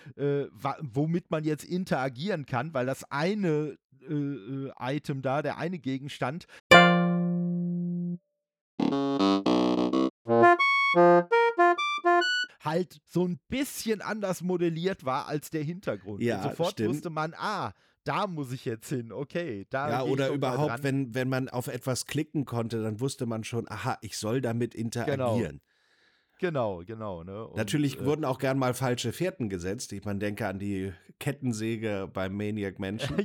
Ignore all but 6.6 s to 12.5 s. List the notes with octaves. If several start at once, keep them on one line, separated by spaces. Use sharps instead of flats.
F3 C5 D5 F5
D1
C#3
G2
B1
B1
C2
A#2
F4
C#6
F3
A#4
F4
D6
F4
F#6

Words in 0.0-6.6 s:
äh, womit man jetzt interagieren kann, weil das eine äh, äh, Item da, der eine Gegenstand,